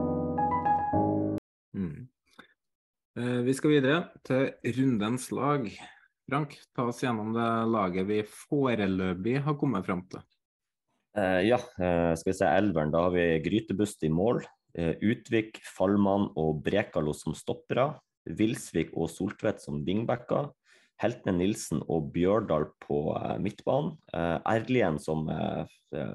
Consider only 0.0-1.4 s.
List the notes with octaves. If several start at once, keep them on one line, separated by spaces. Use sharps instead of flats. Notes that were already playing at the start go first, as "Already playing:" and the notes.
Already playing: F2 D#3 B3 D4
G#5
B5
G#5
G#5
G#1 G#2 G3